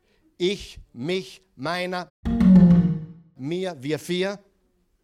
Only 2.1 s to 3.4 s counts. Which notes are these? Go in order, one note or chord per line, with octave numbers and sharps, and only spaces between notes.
A#3
F#3
F3
D#3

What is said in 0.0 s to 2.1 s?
Ich, mich, meiner,